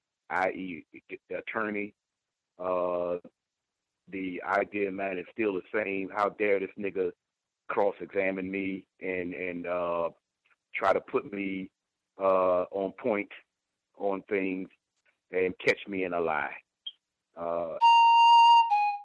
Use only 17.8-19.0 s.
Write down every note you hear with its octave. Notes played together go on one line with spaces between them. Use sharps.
A#5
G#5